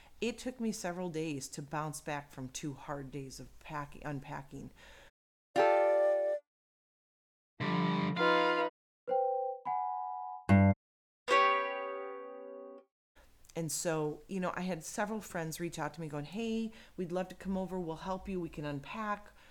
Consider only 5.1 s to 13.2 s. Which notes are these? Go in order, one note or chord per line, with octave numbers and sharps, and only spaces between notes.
F4 G4 A4 D5
D3 F3 G3
D#4 F4 B4 F5
B4 C5 G5
F#5 G#5 B5
G2 C7
B3 C#4 G4 C#5